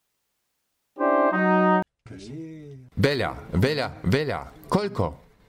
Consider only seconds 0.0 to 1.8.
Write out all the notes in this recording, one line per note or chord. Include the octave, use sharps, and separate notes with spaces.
C#4 D4 E4 G4 C5
F#3 D#4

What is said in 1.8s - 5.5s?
Veľa, veľa, veľa. Koľko?